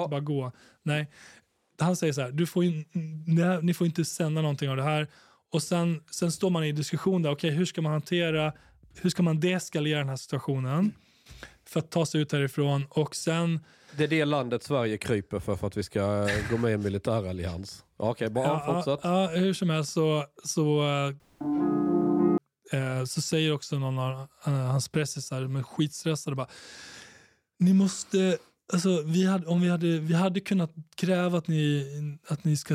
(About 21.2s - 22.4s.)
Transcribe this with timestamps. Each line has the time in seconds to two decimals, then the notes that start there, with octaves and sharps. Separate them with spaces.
21.41 D3
21.56 F3 G#3
21.71 D3
21.87 F3 G#3
22.01 D3
22.17 F3 G#3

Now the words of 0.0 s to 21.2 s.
inte bara gå. Nej. Han säger så här, du får in, nej, ni får inte sända någonting av det här. Och sen, sen står man i diskussion där, okej hur ska man hantera, hur ska man deeskalera den här situationen? För att ta sig ut härifrån och sen Det är det landet Sverige kryper för, för att vi ska gå med i en militärallians. Okej, bara Ja, fortsätt. ja, hur som helst så, så,